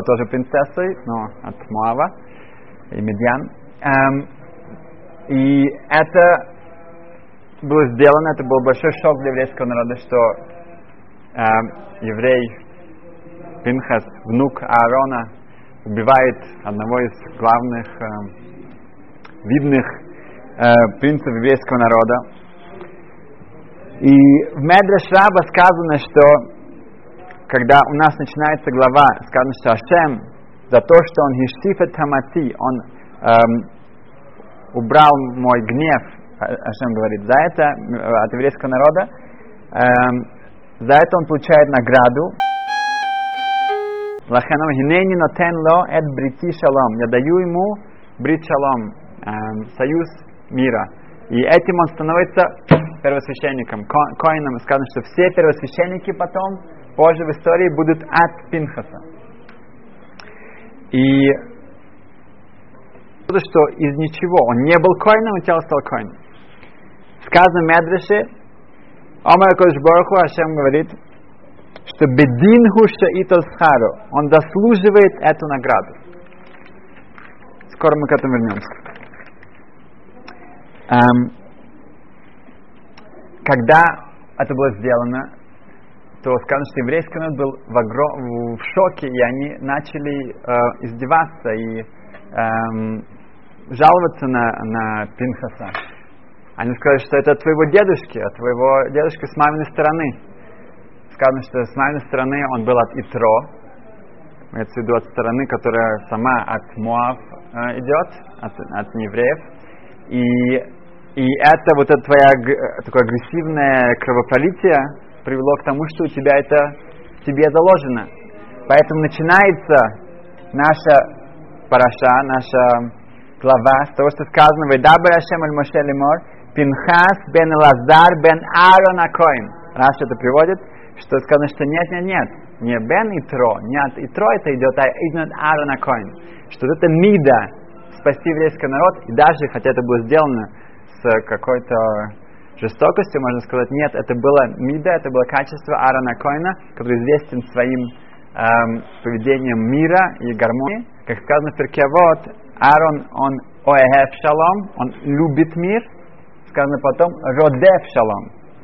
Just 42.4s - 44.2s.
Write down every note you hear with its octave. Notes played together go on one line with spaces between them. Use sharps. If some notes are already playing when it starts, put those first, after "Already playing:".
Already playing: G5
G#5
G5
G5
G#4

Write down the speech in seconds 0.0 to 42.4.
тоже принцессой, но от Моава и Медьян. Эм, и это было сделано, это был большой шок для еврейского народа, что э, еврей Пинхас, внук Аарона, убивает одного из главных э, видных э, принцев еврейского народа. И в Медреш Раба сказано, что когда у нас начинается глава, сказано, что Ашем за то, что он хиштифет хамати, он эм, убрал мой гнев Ашем говорит, за это от еврейского народа, эм, за это он получает награду.